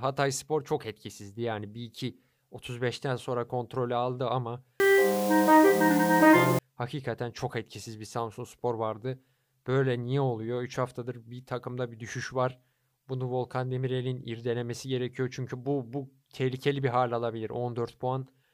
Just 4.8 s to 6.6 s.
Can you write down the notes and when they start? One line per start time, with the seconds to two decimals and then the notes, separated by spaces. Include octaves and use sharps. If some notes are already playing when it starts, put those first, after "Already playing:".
Already playing: G4
4.95 G#2 G3
5.29 D#4
5.46 D#4
5.63 G#2 F3 G#3 G4
5.80 D#4
5.89 D4
5.99 D#4
6.09 D#4
6.21 D#4
6.32 D2 C3 F3 F4